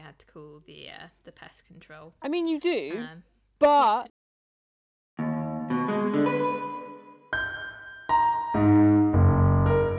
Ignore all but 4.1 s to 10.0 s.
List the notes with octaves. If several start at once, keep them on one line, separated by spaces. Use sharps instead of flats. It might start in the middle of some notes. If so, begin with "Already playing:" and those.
D#2
B2
G#3
D3
B4
G6
A#5
G#2
F#1
A#4